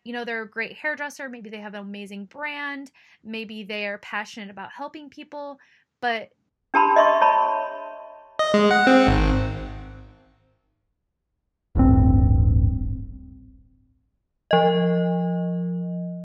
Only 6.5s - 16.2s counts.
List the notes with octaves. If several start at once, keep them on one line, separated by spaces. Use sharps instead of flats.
D4 G4 A5 B5 C6
D#5 E5 C6 C#6
C#5 A5 B5
D#5
G#3
F#5
C4
G#1
D1 A1 G2 C4
F3 D#5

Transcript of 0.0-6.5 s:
you know, they're a great hairdresser, maybe they have an amazing brand, maybe they are passionate about helping people, but